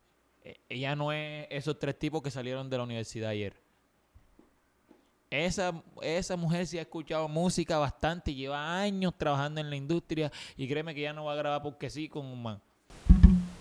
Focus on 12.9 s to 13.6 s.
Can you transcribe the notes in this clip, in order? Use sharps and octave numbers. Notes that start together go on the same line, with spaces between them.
F#3
F#3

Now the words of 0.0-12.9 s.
Eh, Ella no es esos tres tipos que salieron de la universidad ayer. Esa, esa mujer sí ha escuchado música bastante y lleva años trabajando en la industria y créeme que ya no va a grabar porque sí con un man.